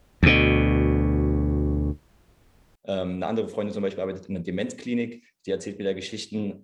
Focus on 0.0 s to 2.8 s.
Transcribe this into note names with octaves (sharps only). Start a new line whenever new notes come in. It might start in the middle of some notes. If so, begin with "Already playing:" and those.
D2 B2